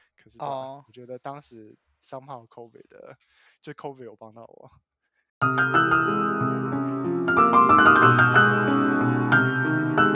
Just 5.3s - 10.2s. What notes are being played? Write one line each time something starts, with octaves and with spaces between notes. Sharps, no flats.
C3 D#6 F6
F6 G6
E3 E6 F#6
D#6 F6
G#3
C3
C#4
F3
F6
A#3 D6 E6
C6 D6
G#2 D6 E6
F#6
D#6 F6
G6
B2 E6 F#6
F6 G6
G#3 E6 F#6
C#4
B2
C3 F6 G6
D#3
G#3 E6 F#6